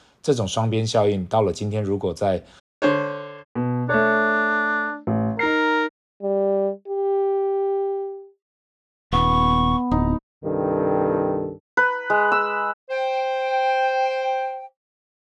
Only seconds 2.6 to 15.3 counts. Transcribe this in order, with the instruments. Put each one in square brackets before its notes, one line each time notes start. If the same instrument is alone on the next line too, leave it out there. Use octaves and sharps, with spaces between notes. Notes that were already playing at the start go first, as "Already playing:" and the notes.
[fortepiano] D3 C5 C#5
[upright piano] B2
[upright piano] A3 C#5 [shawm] D4
[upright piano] A1
[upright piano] D#4 C7 [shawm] A#4
[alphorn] G3
G4
[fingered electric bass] D#1 [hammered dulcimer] B3 [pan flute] C#6
[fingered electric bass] D1 [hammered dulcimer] D#4
[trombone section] C2 G2 D#3 A4
[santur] B4
G#3
E6
[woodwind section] C5 G5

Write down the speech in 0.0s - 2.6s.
这种双边效应到了今天，如果在